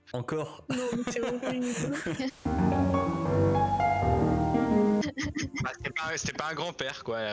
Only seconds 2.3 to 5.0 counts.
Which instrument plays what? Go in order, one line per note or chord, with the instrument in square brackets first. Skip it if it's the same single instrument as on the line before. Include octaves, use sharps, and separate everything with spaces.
[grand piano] D#2
F#2
C#4
C#6
E3
G1
G#5
F5
D#1
D#3
A#3
G#3